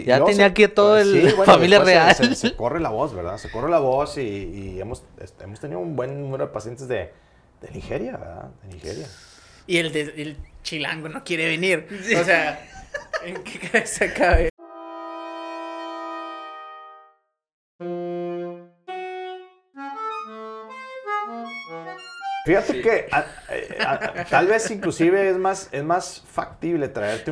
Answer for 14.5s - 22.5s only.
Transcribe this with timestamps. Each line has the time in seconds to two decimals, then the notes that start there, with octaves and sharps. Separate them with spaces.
14.60 E4 G4 A#4 D#5
17.80 F3
18.88 F#4
19.76 C#4
19.94 A4
20.10 D#6
20.25 A3
20.69 C5
21.06 G#4
21.26 A#3
21.45 C#6
21.67 E3
21.85 F#4
21.98 F6
22.22 G5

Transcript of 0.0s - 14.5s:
Ya y tenía aquí a todo el familia después se- real. Se, se corre la voz, ¿verdad? Se corre la voz y, y hemos, este, hemos tenido un buen número de pacientes de, de Nigeria, ¿verdad? De Nigeria. Y el, de- el chilango no quiere venir. O sea, ¿en qué cabeza cabe?